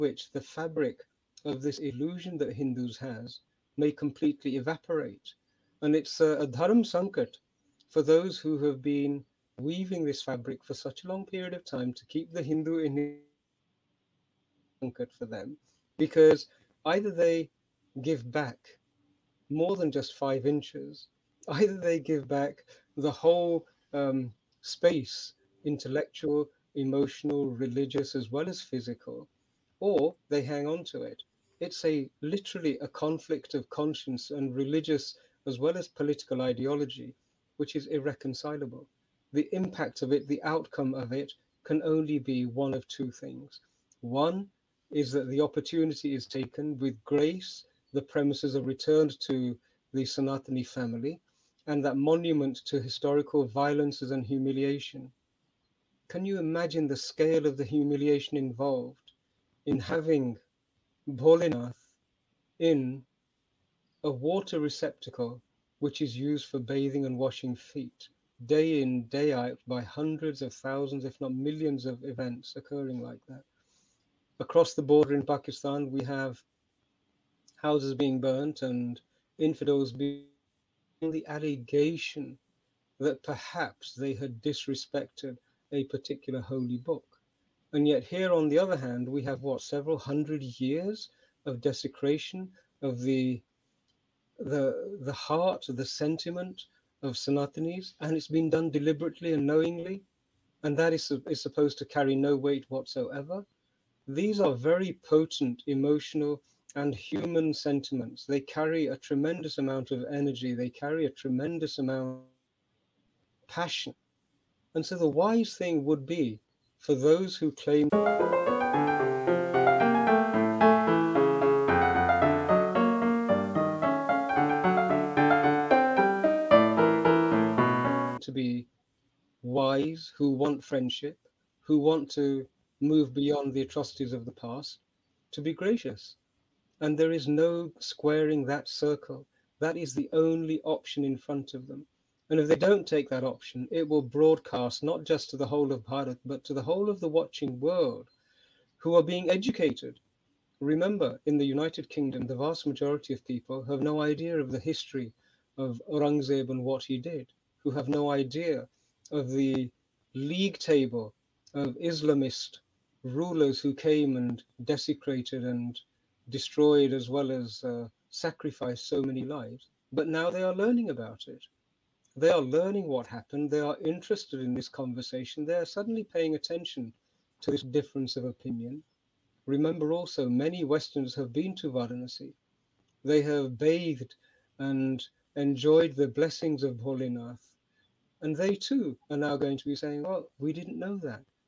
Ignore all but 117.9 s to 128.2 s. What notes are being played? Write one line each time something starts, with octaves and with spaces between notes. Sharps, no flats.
G#3 C#5
F5
F3 B4
C5
B3 C#5
G5
D3 G#5
G5
C3
F3
C3 F#5
F5
A#3 G5
G#5
A3 G5
A2
A3 G#5
E3
C#3
C#3
F2 G5
F#5
F2 F#5
F5
D3 E5
F#3 D#5
A#3 C#5
A#3
G2 D5
D#3 D#5
C#4 E5
C#4 F5
G5
D3 F#5
G5
F#3 F#5
F5
D3 E5
D3 G5
F5
D3 F#5
C4 G5
G3 G5
D#4
A2 D5
E3 A#4
E3 A#4
A2
B2
C#4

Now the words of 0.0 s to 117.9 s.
which the fabric of this illusion that Hindus has may completely evaporate. And it's a, a dharam sankat for those who have been weaving this fabric for such a long period of time to keep the Hindu in sankat for them, because either they give back more than just five inches, either they give back the whole um, space, intellectual, emotional, religious, as well as physical, or they hang on to it. It's a literally a conflict of conscience and religious as well as political ideology which is irreconcilable. The impact of it, the outcome of it, can only be one of two things. One is that the opportunity is taken with grace, the premises are returned to the Sanatani family, and that monument to historical violences and humiliation. Can you imagine the scale of the humiliation involved in having Bholenath in a water receptacle which is used for bathing and washing feet, day in, day out, by hundreds of thousands, if not millions of events occurring like that. Across the border in Pakistan, we have houses being burnt and infidels being the allegation that perhaps they had disrespected a particular holy book. And yet, here on the other hand, we have what several hundred years of desecration of the the the heart, the sentiment of Sanatanis, and it's been done deliberately and knowingly, and that is, is supposed to carry no weight whatsoever. These are very potent emotional and human sentiments. They carry a tremendous amount of energy, they carry a tremendous amount of passion. And so the wise thing would be for those who claim